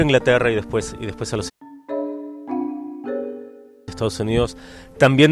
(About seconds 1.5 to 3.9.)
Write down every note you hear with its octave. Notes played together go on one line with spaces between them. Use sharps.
C#4
D4 G#4 C#5 D#5 E5 B5
C4 D4 F4 F5 F#5
B3 G4 G#4 A#4 C5 C#5